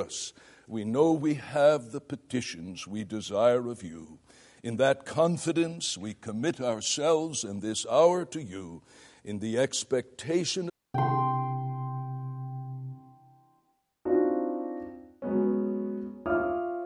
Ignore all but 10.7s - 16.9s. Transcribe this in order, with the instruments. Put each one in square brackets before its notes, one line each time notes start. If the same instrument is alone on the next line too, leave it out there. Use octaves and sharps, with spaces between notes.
[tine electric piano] C3 [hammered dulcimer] G5 C6
[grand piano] C4 D4 D#4 F4 F#4
F#3 G#3 B3 C#4
F4 C#5 E5 D6 D#6 F6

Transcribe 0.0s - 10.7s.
us, we know we have the petitions we desire of you. In that confidence, we commit ourselves in this hour to you in the expectation